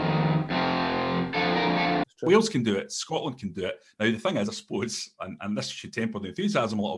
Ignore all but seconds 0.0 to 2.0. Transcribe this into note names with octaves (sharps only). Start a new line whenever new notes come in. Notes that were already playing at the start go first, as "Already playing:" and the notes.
Already playing: F2 D#3
F2 C3 F3
F2 D3 F3 A4
A#4
A4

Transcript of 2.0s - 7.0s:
Wales can do it, Scotland can do it. Now, the thing is, I suppose, and, and this should temper the enthusiasm a little